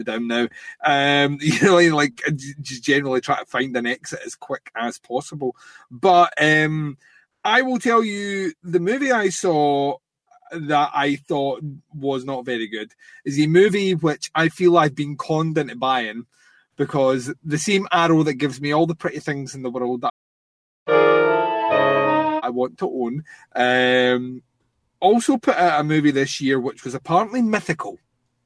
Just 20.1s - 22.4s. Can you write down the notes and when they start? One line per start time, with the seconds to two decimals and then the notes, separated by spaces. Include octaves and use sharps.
20.88 D#3 F3 G#4 A#4 D5
21.23 E4 A4
21.71 G#2 C#3 D#5
22.04 D#4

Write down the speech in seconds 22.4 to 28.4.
I want to own um, also put out a movie this year which was apparently mythical.